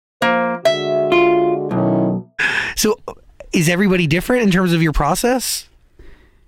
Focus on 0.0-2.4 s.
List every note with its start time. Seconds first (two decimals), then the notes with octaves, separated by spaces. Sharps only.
0.22 F3 A#3 F4 C5
0.65 D3 G#3 F#4 E5
1.12 F4
1.71 B1 D#3 C#4 E4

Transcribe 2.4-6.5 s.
So, is everybody different in terms of your process?